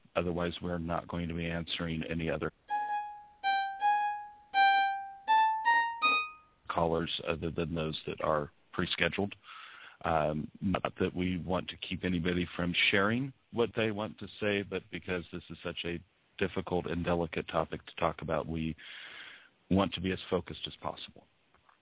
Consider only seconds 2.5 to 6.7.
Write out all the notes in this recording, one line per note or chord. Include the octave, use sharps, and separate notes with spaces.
G#5
G5
G#5
G5
A5
A#5
D#6